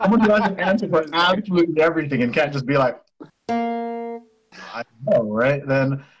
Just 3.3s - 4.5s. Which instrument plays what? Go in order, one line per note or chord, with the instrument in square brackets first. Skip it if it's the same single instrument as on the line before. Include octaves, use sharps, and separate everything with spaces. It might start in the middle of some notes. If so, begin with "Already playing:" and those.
[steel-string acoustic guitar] A#3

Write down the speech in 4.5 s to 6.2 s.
"I don't know," right? Then